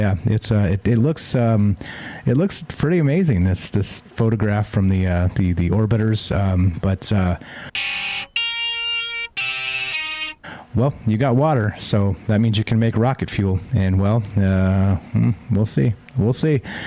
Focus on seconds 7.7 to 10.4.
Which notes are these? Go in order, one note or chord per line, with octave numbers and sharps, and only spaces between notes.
G3 C#4
A#4
G4 E5
D#4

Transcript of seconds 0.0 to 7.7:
Yeah, it's uh, it, it looks um, it looks pretty amazing. This this photograph from the uh, the the orbiters, um, but. Uh,